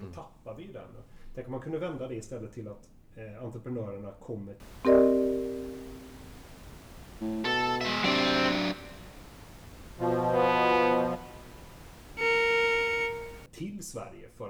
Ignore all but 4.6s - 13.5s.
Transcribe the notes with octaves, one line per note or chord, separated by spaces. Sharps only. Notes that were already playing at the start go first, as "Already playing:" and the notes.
C4 G4 A#4 D5 D#5
A2
B2 A4
G#3 E5
C3 F#3 C4 D4
B2 F3
B3
A#4 C#7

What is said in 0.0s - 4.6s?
mm. tappar vi den. Tänk om man kunde vända det istället till att eh, entreprenörerna kommer